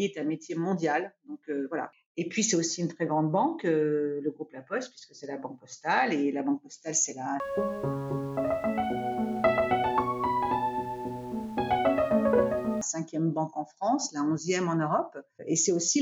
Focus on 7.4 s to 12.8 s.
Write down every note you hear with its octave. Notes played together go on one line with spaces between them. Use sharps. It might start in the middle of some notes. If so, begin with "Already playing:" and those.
Already playing: C#5
G#3
C#3
C#3
C#4 E5
D#5
E5
A3 E5
F#5
B2
A3
B2 E5
E5
B2 F#5
A5
B2 C#6
B2 B5
G#5
B2 A5
B2
B2
A3
B2 G#5
F#5
C#4 E5
D#5
A3 D#5
C#5
B4
B2 C#5
D#5
A3